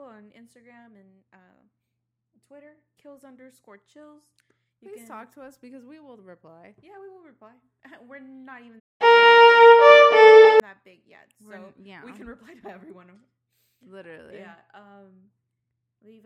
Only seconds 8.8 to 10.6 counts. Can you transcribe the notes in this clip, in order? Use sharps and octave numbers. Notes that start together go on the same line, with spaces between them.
A#4
D5
A4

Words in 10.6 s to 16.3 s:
that big yet, so We're- yeah. we can reply to everyone. Literally. Yeah. Um, leave